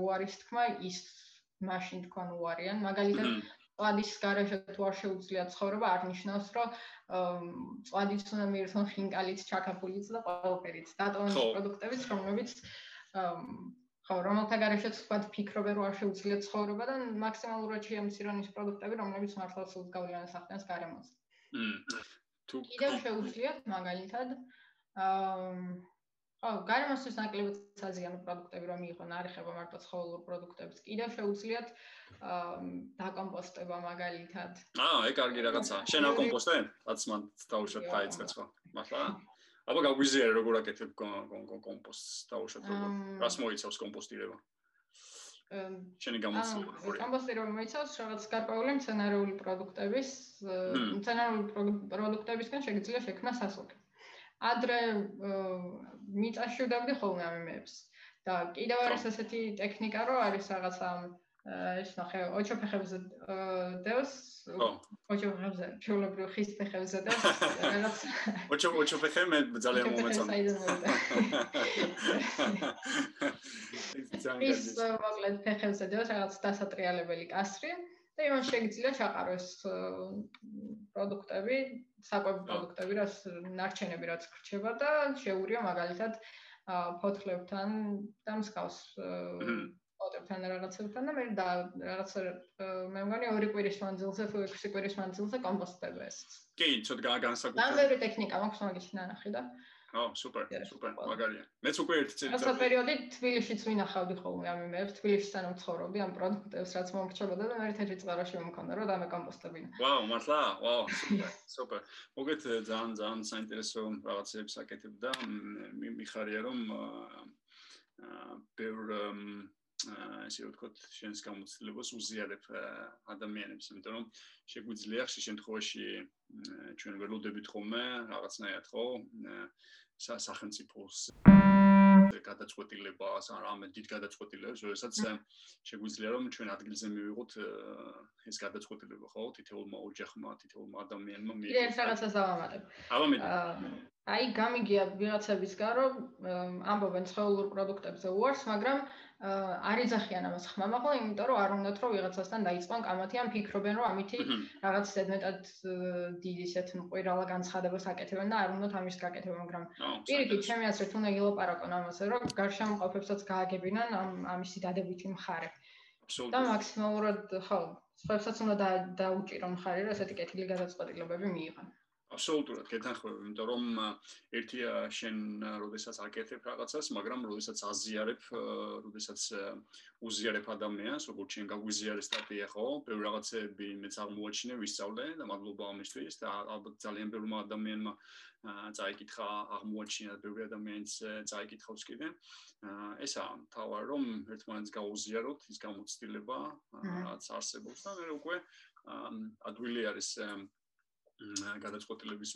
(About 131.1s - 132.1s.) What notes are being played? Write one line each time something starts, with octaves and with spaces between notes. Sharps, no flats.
G3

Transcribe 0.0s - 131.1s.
უარის თქმა ის მაშინ თქვენ უარიან მაგალითად წვადის garaშე თუ არ შეუძლია ცხოვრება არ ნიშნავს რომ წვადის უნდა მიერთონ ხინკალიც ჩაკაფულიც და ყველაფერიც დატოვების პროდუქტებიც რომლებიც ხო რომელთა garaშე თქვა ფიქრობენ რომ არ შეუძლია ცხოვრება და მაქსიმალურად შეამცირონ ის პროდუქტები რომლებიც მართლაც უგავლიანს ახდენს გარემოს. თუ კიდევ შეუძლიათ მაგალითად აა ხო, გარემოსთვის ნაკლებად საზიანო პროდუქტები რომ მიიღონ, არ ეხება მარტო ცხოველურ პროდუქტებს. კიდევ შეუძლიათ დაკომპოსტება მაგალითად. აა, ეგ კარგი რაღაცა. შენ არ კომპოსტენ? რაც მან დაუშვათ დაიწყეთ ხო? მართლა? აბა გაგვიზიარე როგორ აკეთებ კომპოსტს დაუშვათ როგორ. რას მოიცავს კომპოსტირება? შენი გამოცდილება როგორია? კომპოსტირება მოიცავს რაღაც გარკვეული მცენარეული პროდუქტების, მცენარეული პროდუქტებისგან შეიძლება შექმნა სასუქი. ადრე მიწაში ვდაბდი ხოლმე ამ იმებს და კიდევ არის ესეთი ტექნიკა რომ არის რაღაცა ეს ნახე ოჩოფეხებზე დევს? ოჩოფეხებზე ჩეულებრივ ხის ფეხებზე და რაღაც. ოჩო ოჩოფეხე მე ძალიან მომეწონა. ის მოკლედ ფეხებზე დევს რაღაც დასატრიალებელი კასრი და იმან შეგიძლია ჩაყაროს პროდუქტები, საკვები პროდუქტები, რაც ნარჩენები რაც ხრჩება და შეურია მაგალითად ფოთლებთან და მსგავს ფოთლებთან რაღაცებთან და მე და რაღაც მე მგონი ორი კვირის მანძილზე, ექვსი კვირის მანძილზე კომპოსტდება ეს. კი, ცოტა განსაკუთრებული. და მეორე ტექნიკა მაქვს მაგის ნანახი და ო, სუპერ, სუპერ, მაგარია. მეც უკვე ერთ წელს ასე პერიოდი თბილისშიც ვინახავდი ხოლმე ამ იმებს, თბილისში სანამ ცხოვრობდი ამ პროდუქტებს, რაც მომრჩებოდა და მე ერთ-ერთი წყაროში მომქონდა, რომ დამეკომპოსტებინა. ვაუ, მართლა? ვაუ, სუპერ, სუპერ. მოგეთ ძალიან ძალიან საინტერესო რაღაცებს აკეთებ და მიხარია რომ აა ბევრ ასე ვთქვათ, შენს გამოცდილებას უზიარებ ადამიანებს, იმიტომ რომ შეგვიძლია ხშირ შემთხვევაში ჩვენ ველოდებით ხოლმე რაღაცნაირად ხო სახელმწიფოს